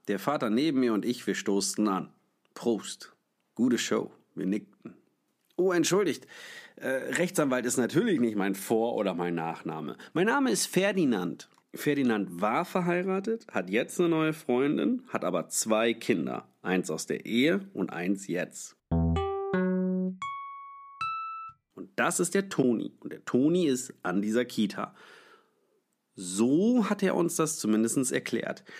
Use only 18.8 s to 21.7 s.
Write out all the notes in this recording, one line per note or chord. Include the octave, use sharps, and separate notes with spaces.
E2
G4
F#3
C#6
E6